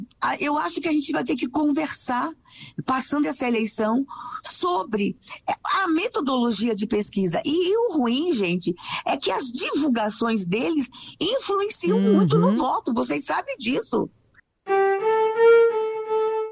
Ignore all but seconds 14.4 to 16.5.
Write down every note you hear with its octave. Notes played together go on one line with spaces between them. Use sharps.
G4
A4
A#4
A4
A4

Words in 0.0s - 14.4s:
Ah, Eu acho que a gente vai ter que conversar, passando essa eleição, sobre eh, a metodologia de pesquisa. E o ruim, gente, é que as divulgações deles influenciam Uhum. muito no voto. Vocês sabem disso.